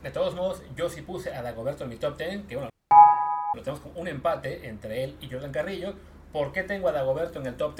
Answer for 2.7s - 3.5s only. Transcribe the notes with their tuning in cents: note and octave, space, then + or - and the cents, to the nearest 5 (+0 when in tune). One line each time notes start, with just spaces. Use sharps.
G#5 +0 B5 +0 D#6 +0